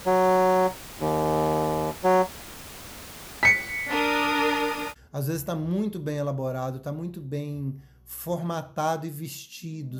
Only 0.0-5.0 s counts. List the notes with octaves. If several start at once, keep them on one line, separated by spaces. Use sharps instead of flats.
F#3
D#2
F#3
B6 C#7
D4 A#4 D#6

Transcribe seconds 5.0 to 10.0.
Às vezes está muito bem elaborado, está muito bem formatado e vestido, é.